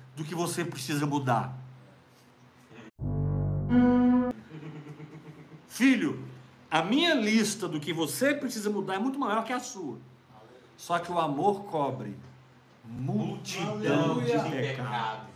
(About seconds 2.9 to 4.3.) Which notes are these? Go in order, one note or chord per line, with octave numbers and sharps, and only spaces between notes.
G1
B3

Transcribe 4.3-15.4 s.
Filho, a minha lista do que você precisa mudar é muito maior que a sua. Só que o amor cobre multidão de Aleluia. De pecados.